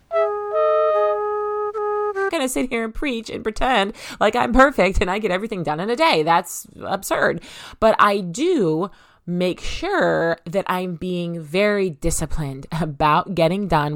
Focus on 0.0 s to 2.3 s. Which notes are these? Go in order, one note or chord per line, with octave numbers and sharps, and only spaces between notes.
G#4 E5
A4 D#5
G#4
A4
G#4
G4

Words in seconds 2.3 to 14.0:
going to sit here and preach and pretend like I'm perfect and I get everything done in a day. That's absurd. But I do make sure that I'm being very disciplined about getting done